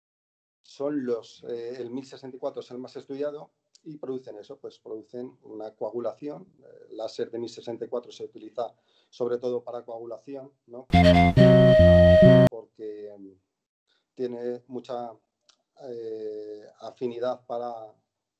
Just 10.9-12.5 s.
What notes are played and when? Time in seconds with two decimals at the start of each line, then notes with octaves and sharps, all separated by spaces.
10.93 F2 F5
11.03 D#5
11.13 F5
11.36 C3 F#3 D#5
11.79 F2
12.22 C3 F#3